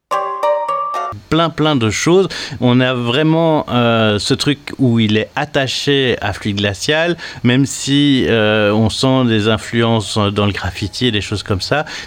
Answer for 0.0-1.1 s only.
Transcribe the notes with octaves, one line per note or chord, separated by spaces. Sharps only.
G4 C#5 D5 C6
D5 A#5
C#5 D6
A3 F#4 F5